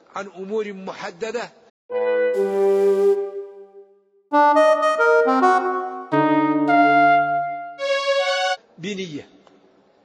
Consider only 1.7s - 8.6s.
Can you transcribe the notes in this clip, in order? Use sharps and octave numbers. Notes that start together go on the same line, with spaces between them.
A2 B4
G3 G4
D4
D#5
D#5
A#4
C4
F#4
D3 D#4
F5
C#5
F#5